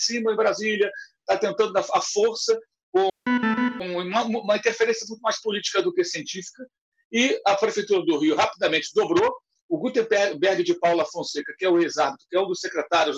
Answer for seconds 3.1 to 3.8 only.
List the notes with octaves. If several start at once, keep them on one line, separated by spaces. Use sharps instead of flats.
B3
A3
B3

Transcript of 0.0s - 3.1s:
cima, em Brasília, está tentando a força com